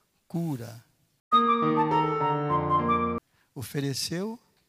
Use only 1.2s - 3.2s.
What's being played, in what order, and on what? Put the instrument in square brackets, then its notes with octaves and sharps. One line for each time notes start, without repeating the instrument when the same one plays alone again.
[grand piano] A#3 [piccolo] D#6
[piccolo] D6
[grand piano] D#3
[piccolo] A5
[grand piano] A4 [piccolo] A#5
[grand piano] D3 [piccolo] A#5
[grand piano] F2 [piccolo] C6
[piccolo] C6
[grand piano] A#3
[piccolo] D6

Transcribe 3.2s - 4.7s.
ofereceu